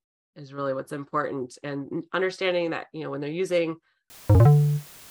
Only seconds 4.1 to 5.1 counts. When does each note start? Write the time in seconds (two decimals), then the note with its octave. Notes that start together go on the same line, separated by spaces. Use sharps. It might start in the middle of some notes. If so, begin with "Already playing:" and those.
4.30 G#2
4.35 F#2
4.40 A#2
4.45 D3